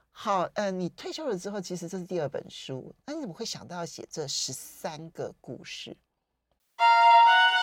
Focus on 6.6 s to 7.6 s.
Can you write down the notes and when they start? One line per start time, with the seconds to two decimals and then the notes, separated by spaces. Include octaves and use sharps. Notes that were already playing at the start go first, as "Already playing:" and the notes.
6.79 F5 A#5
7.26 F#5